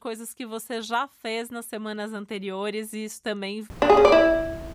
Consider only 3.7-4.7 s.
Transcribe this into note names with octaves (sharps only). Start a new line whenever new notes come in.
D4
G#4
C#4
D5
E4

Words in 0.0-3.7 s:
coisas que você já fez nas semanas anteriores, e isso também